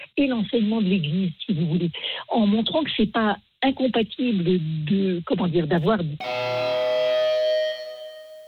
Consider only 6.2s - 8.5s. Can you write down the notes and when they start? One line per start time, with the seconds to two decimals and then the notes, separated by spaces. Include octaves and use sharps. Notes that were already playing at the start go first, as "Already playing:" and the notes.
6.21 D#5 F#5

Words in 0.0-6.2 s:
et l'enseignement de l'Église, si vous voulez, en montrant que c'est pas incompatible de, comment dire, d'avoir